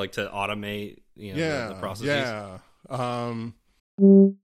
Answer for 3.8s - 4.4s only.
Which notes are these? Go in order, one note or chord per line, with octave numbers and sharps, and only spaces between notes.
G3